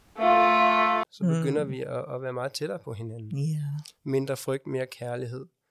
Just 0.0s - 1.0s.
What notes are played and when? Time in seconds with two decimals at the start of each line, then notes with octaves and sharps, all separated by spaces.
0.17 A3 F4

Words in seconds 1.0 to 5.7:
Så begynder mm. vi at, at være meget tættere på hinanden. Yeah. Mindre frygt, mere kærlighed